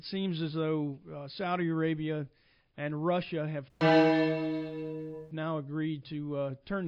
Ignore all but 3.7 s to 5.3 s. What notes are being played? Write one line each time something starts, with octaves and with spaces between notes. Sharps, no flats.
D#3